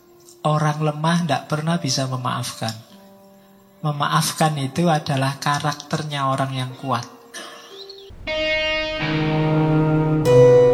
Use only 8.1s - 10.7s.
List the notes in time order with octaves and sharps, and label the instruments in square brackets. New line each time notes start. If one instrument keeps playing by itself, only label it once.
[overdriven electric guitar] D#4
[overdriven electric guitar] C#2 [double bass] D#3
[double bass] C3 [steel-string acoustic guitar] F#4 B4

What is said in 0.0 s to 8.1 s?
Orang lemah tidak pernah bisa memaafkan. Memaafkan itu adalah karakternya orang yang kuat.